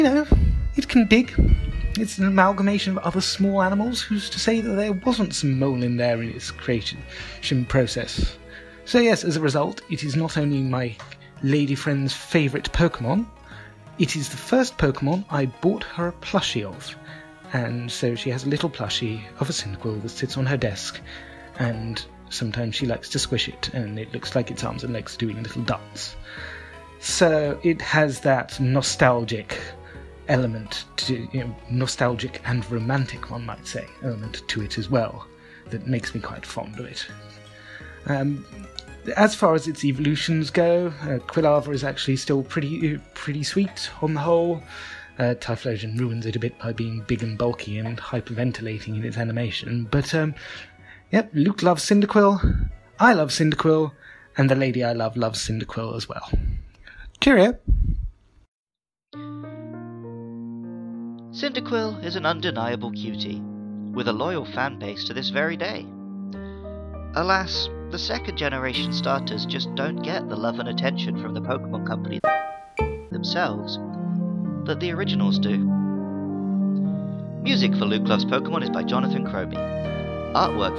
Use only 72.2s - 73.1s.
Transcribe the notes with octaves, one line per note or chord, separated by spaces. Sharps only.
D#5 G5
D2 A4 D7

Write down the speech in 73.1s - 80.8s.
themselves that the originals do. Music for Luke Loves Pokemon is by Jonathan Cromie. Artwork